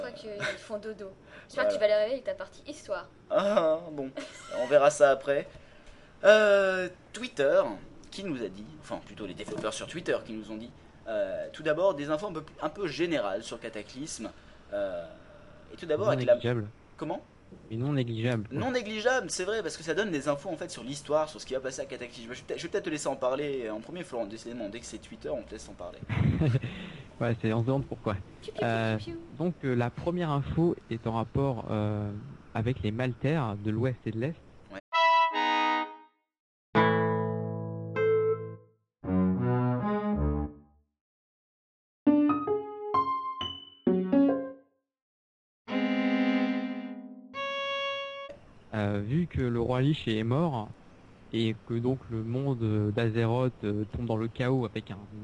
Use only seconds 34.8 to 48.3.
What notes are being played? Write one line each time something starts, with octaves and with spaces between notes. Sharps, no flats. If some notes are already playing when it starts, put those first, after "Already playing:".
E5 B5
B3 D#4 G#4 A#5
A2 E3 E4
A4 C5
F#2
B2
G#3
D2
D4
D#6
G#4
C6
F#7
F#3
C#4
C5
G#3 B3 C4
C#5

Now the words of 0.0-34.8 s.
crois qu'ils font dodo. Voilà. J'espère que tu vas les réveiller avec ta partie histoire. Ah, bon, on verra ça après. Euh, Twitter, qui nous a dit, enfin plutôt les développeurs sur Twitter qui nous ont dit, euh, tout d'abord des infos un peu, un peu générales sur Cataclysme. Euh, et tout d'abord non avec la... négligeable. Comment? Mais non négligeable. quoi. Non négligeable, c'est vrai, parce que ça donne des infos en fait sur l'histoire, sur ce qui va passer à Cataclysme. Je vais peut-être je vais peut-être te laisser en parler en premier, Florent, décidément, dès que c'est Twitter, on te laisse en parler. Ouais, c'est on se demande pourquoi. Euh. Donc euh, la première info est en rapport euh, avec les Maltaires de l'ouest et de l'est.